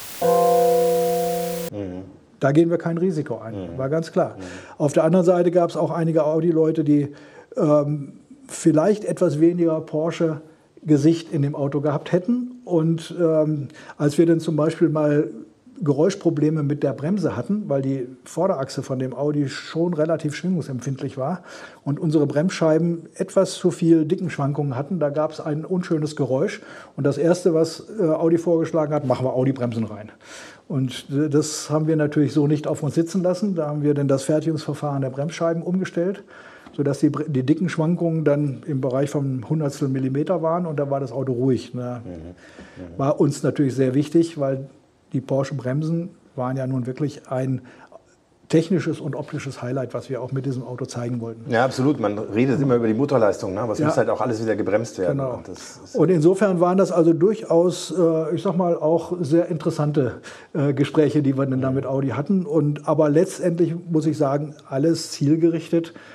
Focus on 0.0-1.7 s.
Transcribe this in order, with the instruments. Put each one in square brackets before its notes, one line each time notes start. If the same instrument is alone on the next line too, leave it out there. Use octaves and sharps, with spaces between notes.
[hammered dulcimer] F3 B4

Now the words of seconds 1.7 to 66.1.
Mhm. Da gehen wir kein Risiko ein, mhm. war ganz klar. Mhm. Auf der anderen Seite gab es auch einige Audi-Leute, die ähm, vielleicht etwas weniger Porsche-Gesicht in dem Auto gehabt hätten. Und ähm, als wir dann zum Beispiel mal Geräuschprobleme mit der Bremse hatten, weil die Vorderachse von dem Audi schon relativ schwingungsempfindlich war und unsere Bremsscheiben etwas zu viel Dickenschwankungen hatten. Da gab es ein unschönes Geräusch. Und das Erste, was äh, Audi vorgeschlagen hat, machen wir Audi-Bremsen rein. Und das haben wir natürlich so nicht auf uns sitzen lassen. Da haben wir dann das Fertigungsverfahren der Bremsscheiben umgestellt, sodass die, die dicken Schwankungen dann im Bereich von Hundertstel Millimeter waren und da war das Auto ruhig. Ne? Mhm. Mhm. War uns natürlich sehr wichtig, weil die Porsche Bremsen waren ja nun wirklich ein technisches und optisches Highlight, was wir auch mit diesem Auto zeigen wollten. Ja, absolut. Man redet immer über die Motorleistung, ne? aber es Ja. muss halt auch alles wieder gebremst werden. Genau. Und das Und insofern waren das also durchaus, äh, ich sag mal, auch sehr interessante äh, Gespräche, die wir dann da mit Audi hatten. Und aber letztendlich muss ich sagen, alles zielgerichtet,